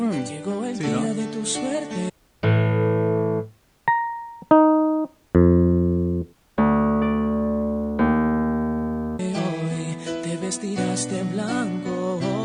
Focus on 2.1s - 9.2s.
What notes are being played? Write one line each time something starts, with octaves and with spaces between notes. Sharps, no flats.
A2 E3
A#5
D#4
F2
D2
D5
D#2